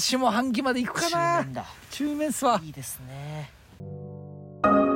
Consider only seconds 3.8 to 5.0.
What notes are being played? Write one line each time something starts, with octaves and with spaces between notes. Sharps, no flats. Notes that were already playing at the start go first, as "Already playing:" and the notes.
Already playing: G2 D3 F#3
B2 G#3 C#4 D#5 D#6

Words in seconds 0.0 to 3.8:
下半期まで行くか中な年だ。中面っすわ。いいですね。